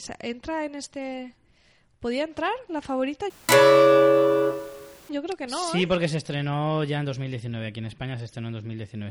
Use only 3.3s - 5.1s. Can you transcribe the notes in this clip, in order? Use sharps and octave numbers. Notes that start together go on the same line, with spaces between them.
C#3 D4 E4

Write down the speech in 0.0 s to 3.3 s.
entra en este... ¿Podía entrar la favorita?